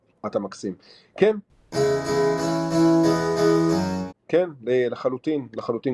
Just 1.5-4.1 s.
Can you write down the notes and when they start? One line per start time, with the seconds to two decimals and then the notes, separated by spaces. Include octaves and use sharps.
1.73 E2 C#3 G#3 E4
2.05 E2 C#3 G#3 E4
2.38 E3 C#4 E4
2.71 E3 C#4 E4
3.04 E2 E3 G#3 B3
3.36 E2 E3 G#3 B3
3.69 F#2 F#3 C#4